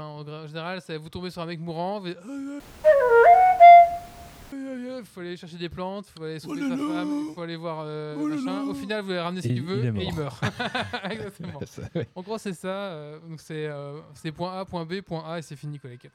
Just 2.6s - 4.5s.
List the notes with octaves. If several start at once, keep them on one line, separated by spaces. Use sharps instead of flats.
D#5
C#5
B4
A#4
F5
F#5
F5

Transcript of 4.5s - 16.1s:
faut aller chercher des plantes, faut aller sauver sa femme, il faut aller voir euh, machin. Au final, vous allez ramener ce qu'il il veut est et il meurt. Exactement. Ça, ouais. En gros, c'est ça. euh, donc c'est euh, point A, point B, point A et c'est fini quoi les quêtes.